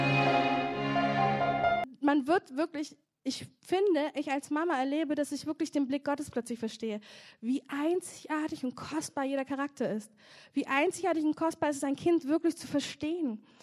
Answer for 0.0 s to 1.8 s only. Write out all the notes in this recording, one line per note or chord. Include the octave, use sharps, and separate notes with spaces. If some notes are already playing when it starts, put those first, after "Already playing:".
Already playing: C#3 G3 C4 F4 G#4 F5
F5
C#3 G#3 C#4 F4
F5
G4 G5
F5
F5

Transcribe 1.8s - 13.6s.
man wird wirklich ich finde, ich als Mama erlebe, dass ich wirklich den Blick Gottes plötzlich verstehe, wie einzigartig und kostbar jeder Charakter ist. Wie einzigartig und kostbar ist es, ein Kind wirklich zu verstehen.